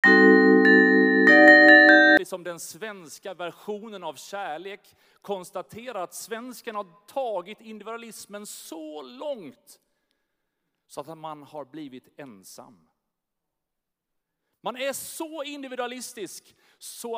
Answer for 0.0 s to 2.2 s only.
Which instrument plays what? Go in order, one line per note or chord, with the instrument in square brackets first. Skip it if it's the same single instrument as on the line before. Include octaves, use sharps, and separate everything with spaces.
[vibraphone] G3 C4 D#4 F#4 A4 [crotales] A#6
[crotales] A6
[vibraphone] D#4 G4 D5 F#5 [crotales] A#6
[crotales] A#6
A6
G6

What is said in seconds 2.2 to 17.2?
liksom den svenska versionen av kärlek konstaterar att svensken har tagit individualismen så långt så att man har blivit ensam. Man är så individualistisk så